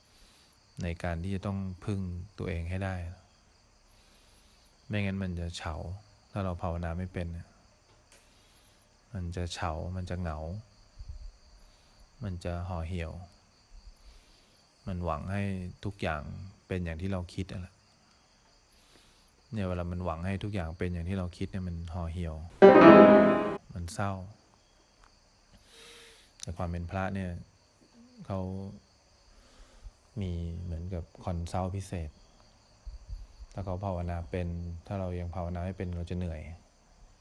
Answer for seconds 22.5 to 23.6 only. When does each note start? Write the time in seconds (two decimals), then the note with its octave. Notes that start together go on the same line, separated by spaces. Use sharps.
22.62 G3
22.68 C4
22.75 D#4
22.81 E3
22.88 G#3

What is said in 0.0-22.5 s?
ในการที่จะต้องพึ่งตัวเองให้ได้ไม่งั้นมันจะเฉาถ้าเราภาวนาไม่เป็นมันจะเฉา มันจะเหงามันจะห่อเหี่ยวมันหวังให้ทุกอย่างเป็นอย่างที่เราคิดอะไรเนี่ยเวลามันหวังให้ทุกอย่างเป็นอย่างที่เราคิดเนี่ยมันห่อเหี่ยว